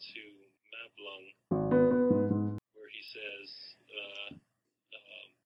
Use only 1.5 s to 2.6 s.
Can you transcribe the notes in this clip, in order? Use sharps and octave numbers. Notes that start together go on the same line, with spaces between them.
G#1
B3
B3
G#2
G#2